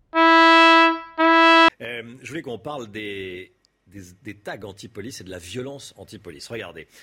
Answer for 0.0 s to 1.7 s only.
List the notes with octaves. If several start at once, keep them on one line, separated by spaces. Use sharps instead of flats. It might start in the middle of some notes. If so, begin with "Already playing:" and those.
E4
E4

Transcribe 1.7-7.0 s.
Euh, je voulais qu'on parle des, des, tags anti-police et de la violence anti-police. Regardez,